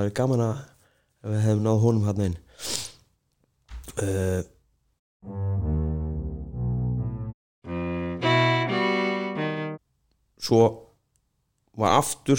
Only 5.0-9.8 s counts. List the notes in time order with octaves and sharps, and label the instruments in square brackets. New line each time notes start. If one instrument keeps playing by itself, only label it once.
[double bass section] G2
D#2
C2
B1
A2
[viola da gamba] F2
B2 E4 F#4
G3 B3 F#4
D#3